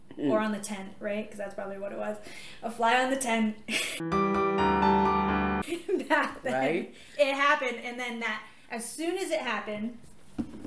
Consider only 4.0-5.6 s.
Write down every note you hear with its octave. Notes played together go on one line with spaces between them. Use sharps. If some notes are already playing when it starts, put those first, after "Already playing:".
Already playing: E3
G3 D6
G3 D6
D2 A#5
G3 A5
G3 D6
D2